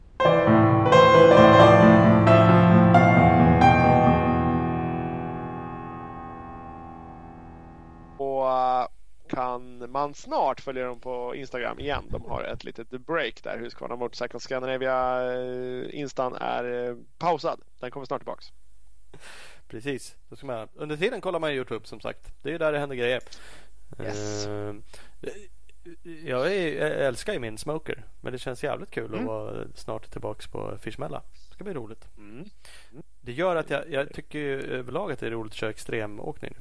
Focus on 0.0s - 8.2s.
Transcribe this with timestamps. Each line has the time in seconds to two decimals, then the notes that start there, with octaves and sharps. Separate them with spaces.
0.20 C5
0.25 E3 D5
0.47 A2
0.69 A2
0.86 B4
0.92 E3 C5
1.14 E3 B4
1.31 D5
1.37 A2 C5
1.53 C5
1.59 F3 D5
1.82 A2
2.04 A2
2.27 F3 E5
2.49 F3
2.72 A2
2.94 B2 F5
3.17 E2
3.39 E2
3.61 B2 G5
3.84 B2
4.07 E2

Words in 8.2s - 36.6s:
uh, kan man snart följa dem på Instagram igen. De har ett litet break där. Husqvarna Motorcycle Scandinavia uh, Instan är uh, pausad. Den kommer snart tillbaks. Precis. Då ska man, under tiden kollar man Youtube som sagt. Det är där det händer grejer. Yes. Uh, jag, är, jag älskar ju min smoker. Men det känns jävligt kul mm. att vara snart tillbaks på Fishmella. Det ska bli roligt. Mm. Mm. Det gör att jag, jag tycker överlag att det är roligt att köra extremåkning nu